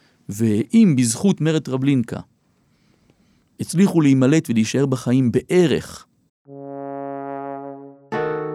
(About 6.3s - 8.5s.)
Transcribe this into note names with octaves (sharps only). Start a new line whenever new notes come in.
C#3
D#3 F#4 A4